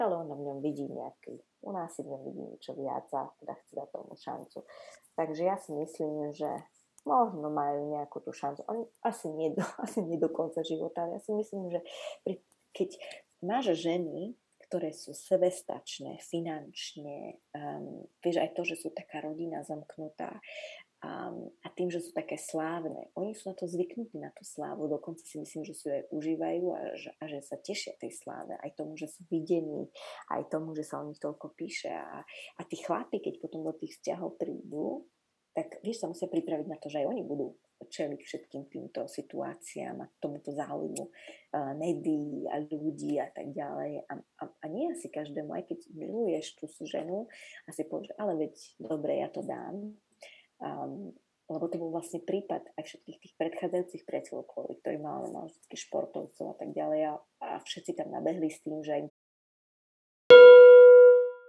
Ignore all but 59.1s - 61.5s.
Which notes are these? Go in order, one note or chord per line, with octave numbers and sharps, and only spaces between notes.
B4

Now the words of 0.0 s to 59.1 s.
ale on v ňom vidí nejaký, u nás si v ňom vidí niečo viac a teda chce dať tomu šancu. Takže ja si myslím, že možno majú nejakú tú šancu. Oni asi nie do, asi nie do konca života. Ja si myslím, že pri, keď máš ženy, ktoré sú sebestačné finančne, um, vieš aj to, že sú taká rodina zamknutá a, a tým, že sú také slávne, oni sú na to zvyknutí, na tú slávu, dokonca si myslím, že si ju aj užívajú a že, a že sa tešia tej sláve, aj tomu, že sú videní, aj tomu, že sa o nich toľko píše a, a tí chlapi, keď potom do tých vzťahov prídu, tak vieš, sa musia pripraviť na to, že aj oni budú čeliť všetkým týmto situáciám a tomuto záujmu uh, médií a ľudí a tak ďalej. A, a, a nie asi každému, aj keď miluješ tú ženu a si povieš, ale veď dobre, ja to dám. Um, lebo to bol vlastne prípad aj všetkých tých predchádzajúcich priateľov, mali, mali všetkých športovcov a tak ďalej a, a všetci tam nabehli s tým, že im